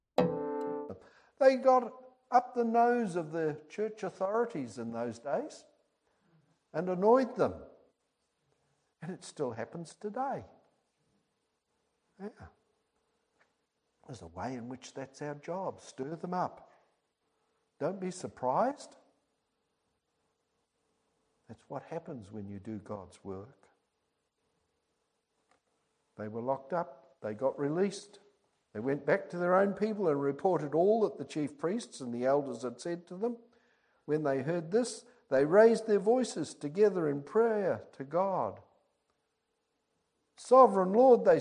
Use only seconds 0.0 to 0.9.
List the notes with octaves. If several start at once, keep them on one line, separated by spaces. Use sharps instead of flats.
E2 C4 D4 A4